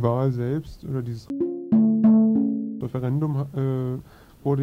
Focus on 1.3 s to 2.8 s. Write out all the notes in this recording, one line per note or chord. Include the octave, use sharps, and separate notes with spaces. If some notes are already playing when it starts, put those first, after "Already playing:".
Already playing: C#4
F4
A3
A3
C#4